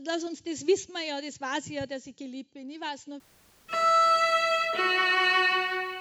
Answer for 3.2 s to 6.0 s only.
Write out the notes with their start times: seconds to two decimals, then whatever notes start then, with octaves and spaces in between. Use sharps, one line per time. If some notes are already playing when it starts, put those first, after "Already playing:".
3.71 E5
4.75 F#4